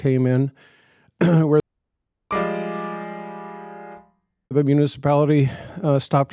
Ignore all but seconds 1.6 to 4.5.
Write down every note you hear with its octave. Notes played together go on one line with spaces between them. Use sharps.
F3 G3 G#3 D6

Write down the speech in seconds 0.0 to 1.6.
came in, where